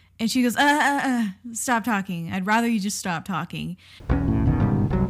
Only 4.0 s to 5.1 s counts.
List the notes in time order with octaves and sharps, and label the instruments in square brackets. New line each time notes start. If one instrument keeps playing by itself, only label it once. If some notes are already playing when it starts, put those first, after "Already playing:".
[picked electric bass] B1 E2 C#4
[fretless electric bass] A2
G1 B2 D#3
[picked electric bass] G#2 C#3 G3
[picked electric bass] G1 F#3 [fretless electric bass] C2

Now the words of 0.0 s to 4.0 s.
And she goes, uh, uh, uh, stop talking. I'd rather you just stop talking.